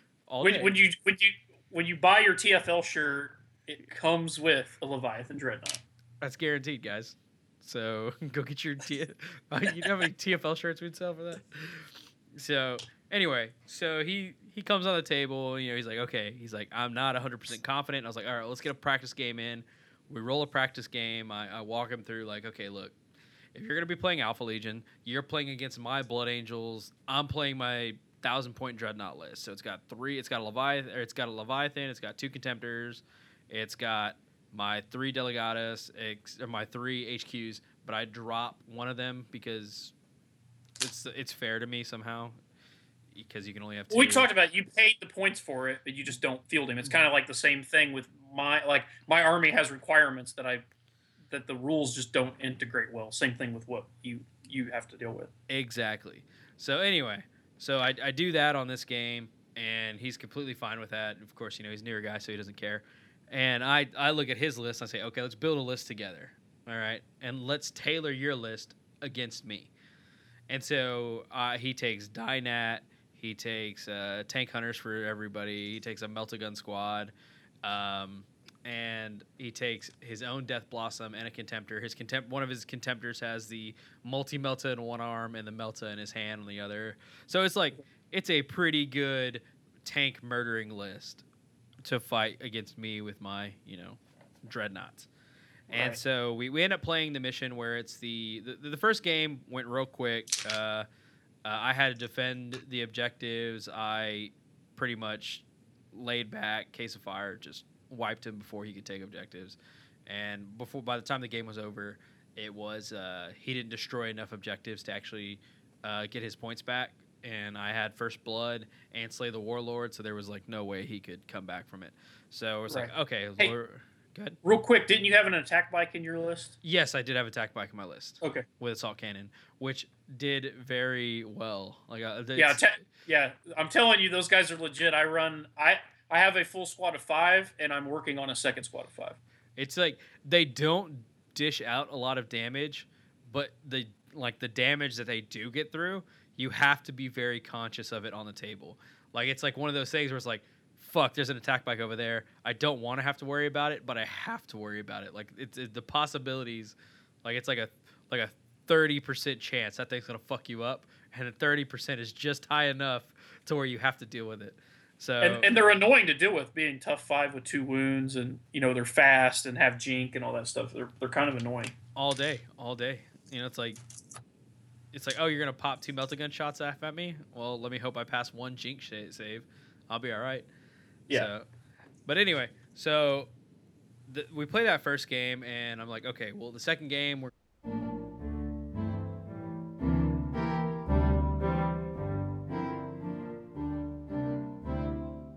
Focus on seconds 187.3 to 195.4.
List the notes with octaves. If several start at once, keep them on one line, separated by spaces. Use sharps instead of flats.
A#1 A2 F3 A#3 D4
D2 D3 A3
G2 E3 A3 C4 E4
A2 E3 G3
D2 C3 E3 A#3 D4
E3 A#3 E4 G4 A#4
D2 C3 G3 D4
E3 G3 C4
G1 G2 D3 G3
D3 F3 C4 E4 A#4
A#2 F3 A#3 D4
D2 D3 G3 D4
C3 G3 A#3 D4
D2 C3 G3 C4 E4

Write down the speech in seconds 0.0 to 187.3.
all when, when you when you when you buy your TFL shirt, it comes with a Leviathan dreadnought. That's guaranteed, guys. So go get your T- uh, you know how many TFL shirts we'd sell for that. So anyway, so he he comes on the table. You know, he's like, okay, he's like, I'm not 100 percent confident. And I was like, all right, let's get a practice game in. We roll a practice game. I, I walk him through like, okay, look, if you're gonna be playing Alpha Legion, you're playing against my Blood Angels. I'm playing my thousand point Dreadnought list. So it's got three. It's got a Leviathan. Or it's got a Leviathan. It's got two Contemptors. It's got my three Delegatus, ex- or my three HQs, but I drop one of them because it's it's fair to me somehow because you can only have two. We talked about it. you paid the points for it, but you just don't field him. It's mm-hmm. kind of like the same thing with my like my army has requirements that I that the rules just don't integrate well. Same thing with what you you have to deal with. Exactly. So anyway, so I, I do that on this game, and he's completely fine with that. Of course, you know he's a newer guy, so he doesn't care. And I I look at his list. And I say, okay, let's build a list together. All right, and let's tailor your list against me. And so uh, he takes Dynat. He takes uh, tank hunters for everybody. He takes a Meltagun squad. Um, and he takes his own Death Blossom and a Contemptor. His contempt, one of his Contemptors has the multi Melta in one arm and the Melta in his hand on the other. So it's like it's a pretty good tank murdering list to fight against me with my you know dreadnoughts. And Right. so we, we end up playing the mission where it's the the, the first game went real quick. Uh, uh, I had to defend the objectives. I pretty much laid back, case of fire, just wiped him before he could take objectives. And before by the time the game was over, it was uh, he didn't destroy enough objectives to actually uh, get his points back. And I had first blood and slay the warlord, so there was like no way he could come back from it. So it was like, okay, Hey. Good. Real quick, didn't you have an attack bike in your list? Yes, I did have attack bike in my list Okay. with assault cannon, which did very well. Like, uh, Yeah, ta- yeah. I'm telling you, those guys are legit. I run. I I have a full squad of five, and I'm working on a second squad of five. It's like they don't dish out a lot of damage, but the like the damage that they do get through, you have to be very conscious of it on the table. Like it's like one of those things where it's like, fuck, there's an attack bike over there. I don't want to have to worry about it, but I have to worry about it. Like it's it, the possibilities, like it's like a like a thirty percent chance that thing's gonna fuck you up, and a thirty percent is just high enough to where you have to deal with it. So And, and they're annoying to deal with, being tough five with two wounds, and you know they're fast and have jink and all that stuff. They're they're kind of annoying. all day, all day. You know, it's like, it's like, oh, you're gonna pop two melta gun shots at at me. Well, let me hope I pass one jink save. I'll be all right. Yeah. So, but anyway, so th- we play that first game, and I'm like, okay, well, the second game we're